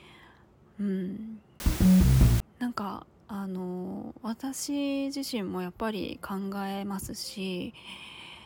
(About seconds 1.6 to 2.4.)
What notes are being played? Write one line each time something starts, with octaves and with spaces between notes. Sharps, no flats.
D#4
F#3
C2
A#1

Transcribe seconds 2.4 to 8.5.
なんかあの私自身もやっぱり考えますし